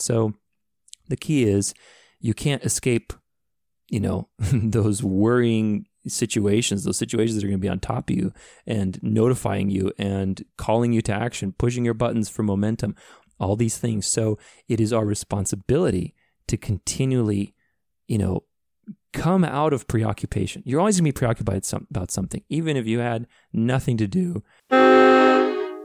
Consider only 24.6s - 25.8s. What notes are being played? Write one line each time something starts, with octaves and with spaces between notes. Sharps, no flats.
C4 D#4 F#4 G#4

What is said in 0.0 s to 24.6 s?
So the key is you can't escape, you know, those worrying situations, those situations that are going to be on top of you and notifying you and calling you to action, pushing your buttons for momentum, all these things. So it is our responsibility to continually, you know, come out of preoccupation. You're always going to be preoccupied some, about something. Even if you had nothing to do,